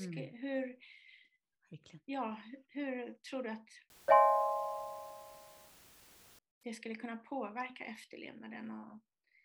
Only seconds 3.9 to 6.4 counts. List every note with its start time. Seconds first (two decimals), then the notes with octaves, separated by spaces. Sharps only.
4.08 C#5 D#5 E5 G#5 C6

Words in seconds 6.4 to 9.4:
det skulle kunna påverka efterlevnaden av,